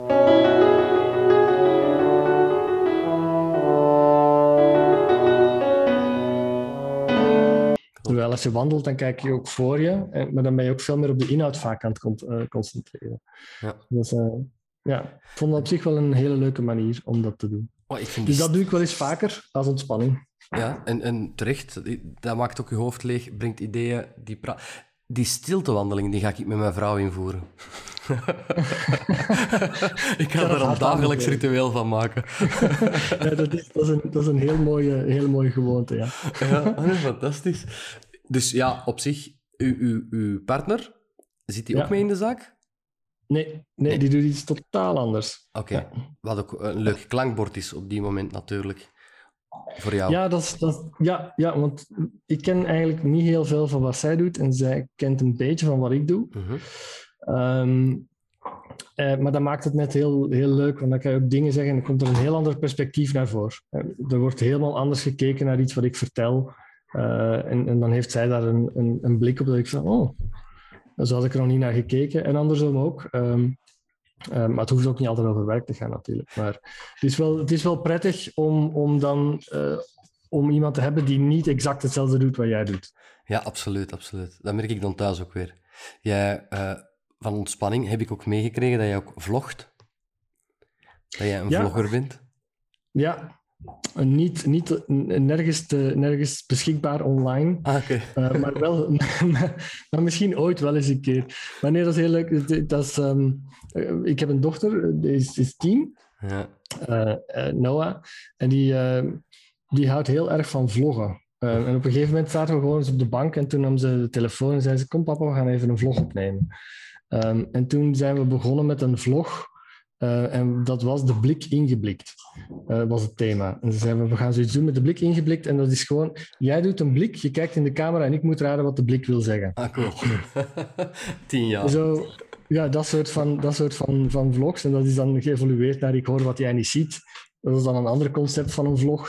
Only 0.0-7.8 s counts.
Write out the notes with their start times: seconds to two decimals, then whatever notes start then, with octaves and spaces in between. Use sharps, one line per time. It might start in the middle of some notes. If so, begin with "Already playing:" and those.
Already playing: B2
0.10 C#4
0.27 E4
0.44 F#4
0.61 G#4
0.78 F#4
0.96 B2 G#4
1.13 F#4
1.30 G#4
1.48 C#3 F#4
1.65 E4
1.82 D4
1.99 D3 F#4
2.26 F#4
2.50 G#4
2.68 F#4
2.86 E4
3.03 E3
3.54 D3 F#4
4.57 E4
4.75 F#4
4.92 G#4
5.09 B2 F#4
5.26 F#4
5.61 C#4
5.87 B3
6.13 B2
6.65 C#3
7.08 B3
7.16 D3 A3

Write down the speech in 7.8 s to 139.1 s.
Terwijl als je wandelt, dan kijk je ook voor je, maar dan ben je ook veel meer op de inhoud vaak aan het concentreren. Ja. Dus uh, ja, ik vond dat op zich wel een hele leuke manier om dat te doen. Oh, ik vind dus dat doe ik wel eens vaker als ontspanning. Ja, en, en terecht, dat maakt ook je hoofd leeg, brengt ideeën. Die, die stiltewandeling, die ga ik met mijn vrouw invoeren. ik ga er een dagelijks ritueel van maken. ja, dat is, dat is, een, dat is een heel mooie, heel mooie gewoonte, ja. ja, fantastisch. Dus ja, op zich, uw, uw, uw partner, zit die Ja. ook mee in de zaak? Nee, nee, die doet iets totaal anders. Oké, Ja. wat ook een leuk klankbord is op die moment natuurlijk. Voor jou. Ja, dat is, dat is- ja, ja, want ik ken eigenlijk niet heel veel van wat zij doet en zij kent een beetje van wat ik doe. Mhm. Ehm, eh, maar dat maakt het net heel, heel leuk, want dan kan je ook dingen zeggen en dan komt er een heel ander perspectief naar voren. Eh, er wordt helemaal anders gekeken naar iets wat ik vertel. Eh, en, en dan heeft zij daar een, een, een blik op dat ik van, oh, zo had ik er nog niet naar gekeken. En andersom ook. Ehm, eh, maar het hoeft ook niet altijd over werk te gaan natuurlijk. Maar het is wel, het is wel prettig om, om dan eh, om iemand te hebben die niet exact hetzelfde doet wat jij doet. Ja, absoluut, absoluut. Dat merk ik dan thuis ook weer. Jij, eh, van ontspanning heb ik ook meegekregen dat jij ook vlogt. Dat jij een Ja. vlogger bent. Ja, niet, niet nergens, te, nergens beschikbaar online. Ah, oké. Uh, maar, wel, maar, maar misschien ooit wel eens een keer. Maar nee, dat is heel leuk. Dat- is, ehm, eh, ik heb een dochter, die is, is tien, Ja. eh, eh, Noah. En die, ehm, die houdt heel erg van vloggen. Eh, en op een gegeven moment zaten we gewoon eens op de bank en toen nam ze de telefoon en zei ze, kom papa, we gaan even een vlog opnemen. Ehm, en toen zijn we begonnen met een vlog eh, en dat was de blik ingeblikt, eh, was het thema. En ze zeiden, we gaan zoiets doen met de blik ingeblikt en dat is gewoon, jij doet een blik, je kijkt in de camera en ik moet raden wat de blik wil zeggen. Ah, cool. Tien jaar. Zo, ja, dat soort, van, dat soort van, van vlogs. En dat is dan geëvolueerd naar ik hoor wat jij niet ziet. Dat is dan een ander concept van een vlog.